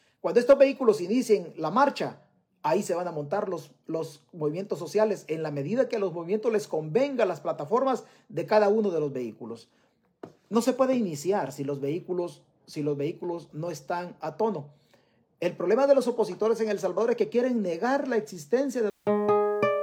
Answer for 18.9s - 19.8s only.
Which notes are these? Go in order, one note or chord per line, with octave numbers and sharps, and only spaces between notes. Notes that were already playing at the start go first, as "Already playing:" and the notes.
G#3
G#4
D5